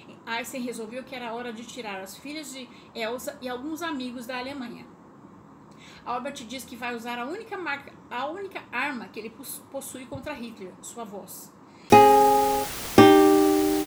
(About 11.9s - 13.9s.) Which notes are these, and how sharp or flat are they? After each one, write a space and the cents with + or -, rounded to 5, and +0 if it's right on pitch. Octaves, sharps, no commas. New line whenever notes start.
C4 +40 G#4 +0
D#4 -25 G4 +0